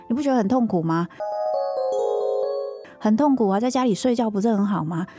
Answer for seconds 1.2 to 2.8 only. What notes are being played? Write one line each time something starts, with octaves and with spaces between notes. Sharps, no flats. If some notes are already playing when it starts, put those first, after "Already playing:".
Already playing: D#5 F#5 G#5
D#5
D#5
C#5
C5
G#4
A#4
C5
C#5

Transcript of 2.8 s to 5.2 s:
很痛苦啊！在家里睡觉不是很好吗？